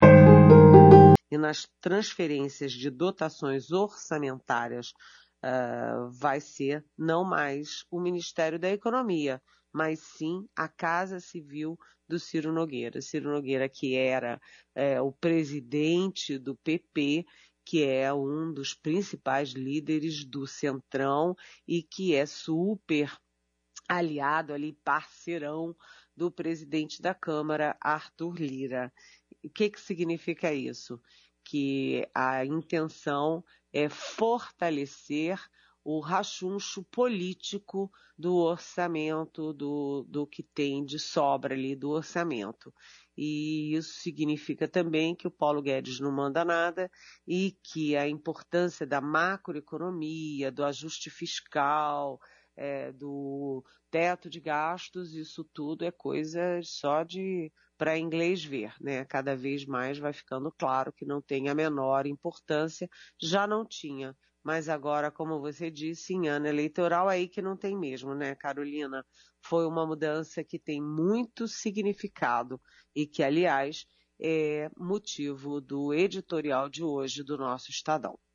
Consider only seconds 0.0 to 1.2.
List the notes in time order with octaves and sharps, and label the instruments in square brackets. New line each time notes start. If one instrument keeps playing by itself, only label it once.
[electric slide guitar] G2 D#3 G#3 [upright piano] C5
[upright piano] G#4
A#4
G4
G4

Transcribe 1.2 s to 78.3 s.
e nas transferências de dotações orçamentárias uh, vai ser não mais o Ministério da Economia, mas sim a Casa Civil do Ciro Nogueira. Ciro Nogueira que era é, o presidente do PP, que é um dos principais líderes do Centrão e que é super aliado ali, parceirão do presidente da Câmara, Arthur Lira. O que que significa isso? Que a intenção é fortalecer o rachuncho político do orçamento, do, do que tem de sobra ali do orçamento. E isso significa também que o Paulo Guedes não manda nada e que a importância da macroeconomia, do ajuste fiscal, é, do teto de gastos, isso tudo é coisa só de para inglês ver, né? Cada vez mais vai ficando claro que não tem a menor importância, já não tinha mas agora, como você disse, em ano eleitoral aí que não tem mesmo, né, Carolina? Foi uma mudança que tem muito significado e que, aliás, é motivo do editorial de hoje do nosso Estadão.